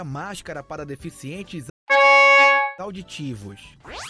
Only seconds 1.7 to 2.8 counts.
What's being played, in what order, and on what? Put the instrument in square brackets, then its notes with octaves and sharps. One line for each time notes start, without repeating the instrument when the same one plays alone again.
[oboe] C#5 [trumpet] G#5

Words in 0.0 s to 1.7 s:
máscara para deficientes